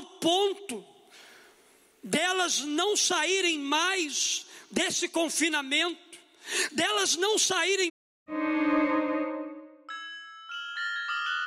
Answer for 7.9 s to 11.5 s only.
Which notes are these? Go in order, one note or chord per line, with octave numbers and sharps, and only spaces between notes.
D4 D#4 C5 C#5 D#5
E6 G#6
F6 E7 F#7
F6 A6 A#6 F#7
G#6
D6 D#6 F6 A#6 F#7 G7
D6 F#6 E7 F#7 G7